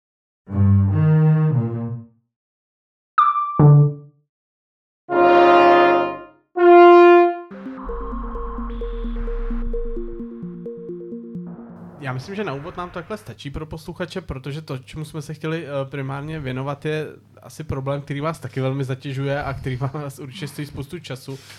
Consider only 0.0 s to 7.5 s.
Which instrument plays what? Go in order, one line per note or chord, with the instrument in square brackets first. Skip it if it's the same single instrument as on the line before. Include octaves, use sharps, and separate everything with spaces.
[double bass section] G2
D#3
A#2
[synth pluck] D6
D3
[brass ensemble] G1 C#3 D#4 F4
F4